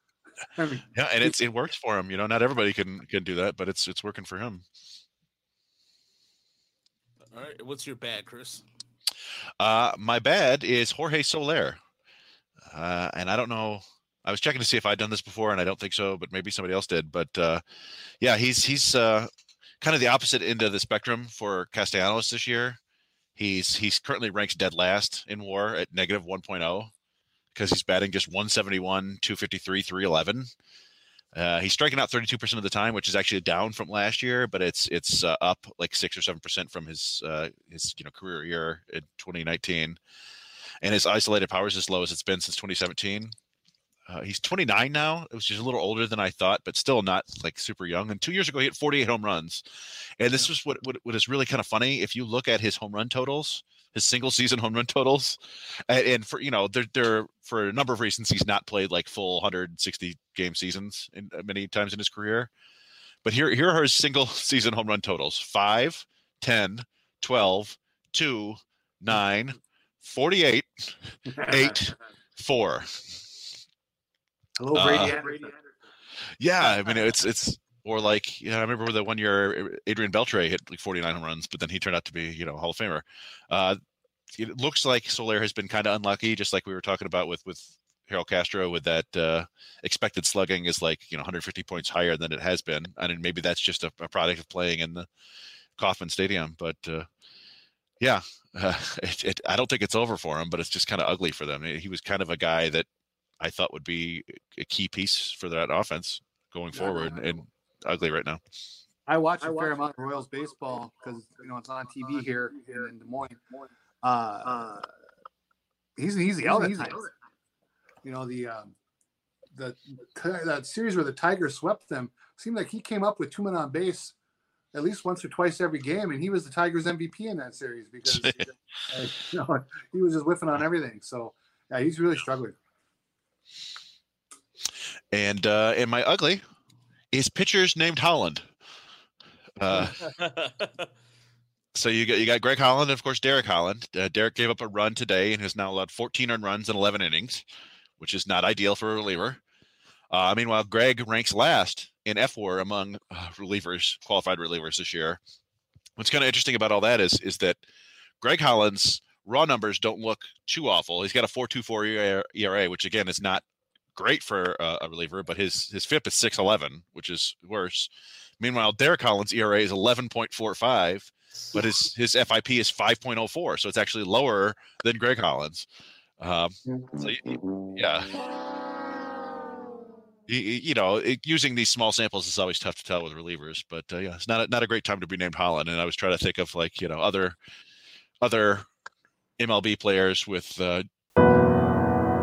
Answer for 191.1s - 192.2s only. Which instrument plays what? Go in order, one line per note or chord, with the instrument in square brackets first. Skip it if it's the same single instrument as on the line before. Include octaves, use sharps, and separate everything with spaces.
[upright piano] F#1 E2 B2 B4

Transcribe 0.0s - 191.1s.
I mean, Yeah, and it's it works for him. You know, not everybody can can do that, but it's it's working for him. All right, what's your bad, Chris? Uh, my bad is Jorge Soler, uh, and I don't know. I was checking to see if I'd done this before, and I don't think so, but maybe somebody else did. But uh, yeah, he's he's uh, kind of the opposite end of the spectrum for Castellanos this year. He's he's currently ranks dead last in WAR at negative 1.0 because he's batting just 171, 253, 311. Uh, he's striking out 32% of the time, which is actually down from last year, but it's it's uh, up like six or seven percent from his uh, his you know career year in 2019, and his isolated power is as low as it's been since 2017. Uh, he's 29 now, which is a little older than I thought, but still not like super young. And two years ago, he hit 48 home runs. And this is what, what, what is really kind of funny. If you look at his home run totals, his single season home run totals, and, and for you know, they're, they're for a number of reasons he's not played like full 160 game seasons in uh, many times in his career. But here here are his single season home run totals: 5, 10, 12, 2, 9, 48, 8, 4. Hello, Uh, Brady. Yeah, I mean it's it's or like you know, I remember the one year Adrian Beltre hit like 49 home runs, but then he turned out to be you know Hall of Famer. Uh, it looks like Soler has been kind of unlucky, just like we were talking about with with Harold Castro, with that uh, expected slugging is like you know 150 points higher than it has been, and then maybe that's just a, a product of playing in the Kauffman Stadium. But uh, yeah, uh, it, it, I don't think it's over for him, but it's just kind of ugly for them. He was kind of a guy that I thought would be a key piece for that offense going forward, and ugly right now. I watch a fair amount of Royals baseball because you know it's on TV here in Des Moines. Uh, he's he's the element. You know the um, the that series where the Tigers swept them seemed like he came up with two men on base at least once or twice every game, and he was the Tigers MVP in that series because uh, you know he was just whiffing on everything. So yeah, he's really struggling. And uh, and my ugly is pitchers named Holland. Uh, so you got you got Greg Holland and of course Derek Holland. Uh, Derek gave up a run today and has now allowed 14 earned runs in 11 innings, which is not ideal for a reliever. Uh, meanwhile, Greg ranks last in FWAR among uh, relievers, qualified relievers this year. What's kind of interesting about all that is is that Greg Holland's raw numbers don't look too awful. He's got a 4.24 ERA, which again is not great for uh, a reliever, but his his FIP is 6.11, which is worse. Meanwhile, Derek Holland's ERA is 11.45, but his his FIP is 5.04, so it's actually lower than Greg Holland's. Um, so, yeah. You, know, it, using these small samples is always tough to tell with relievers, but uh, yeah, it's not a, not a great time to be named Holland. And I was trying to think of like you know other other MLB players with uh,